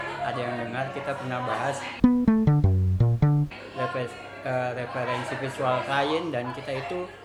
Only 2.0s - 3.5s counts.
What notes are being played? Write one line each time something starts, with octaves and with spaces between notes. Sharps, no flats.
B3
A3
D3
F#2
A#2
D3